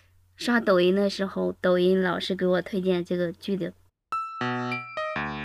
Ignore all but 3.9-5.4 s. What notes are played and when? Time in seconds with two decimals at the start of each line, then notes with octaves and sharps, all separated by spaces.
4.12 E6
4.41 B2
4.72 D7
4.97 D#5
5.16 D2